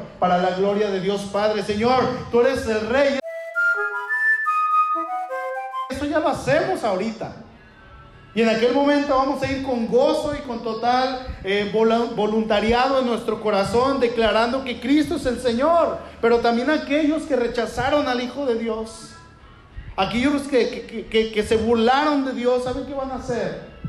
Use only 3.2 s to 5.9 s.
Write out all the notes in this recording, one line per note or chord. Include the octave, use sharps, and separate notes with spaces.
E5
F6
G#4
B5
A6
D#6
D#6
E4
F#5
C5
G5
C6